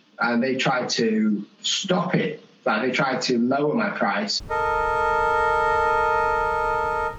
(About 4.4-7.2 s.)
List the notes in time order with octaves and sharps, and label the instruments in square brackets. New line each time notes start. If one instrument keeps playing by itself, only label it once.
[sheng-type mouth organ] A4 A#4 D#5